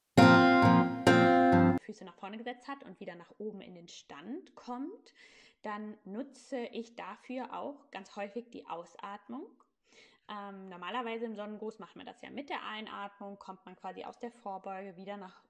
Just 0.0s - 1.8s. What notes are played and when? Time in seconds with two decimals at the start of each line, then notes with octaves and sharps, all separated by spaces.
0.17 A#2 F3 C4 F4
0.62 A#2 F3
1.07 A#2 F3 C4 F4
1.52 G2 F3